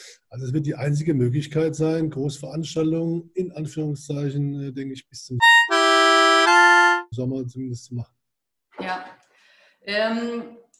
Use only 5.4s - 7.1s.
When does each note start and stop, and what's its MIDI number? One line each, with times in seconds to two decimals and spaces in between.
5.42 5.61 82
5.71 6.46 64
5.71 6.46 67
6.46 6.96 65
6.46 6.96 81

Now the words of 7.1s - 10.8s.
Sommer zumindest zu machen. Ja. Ähm,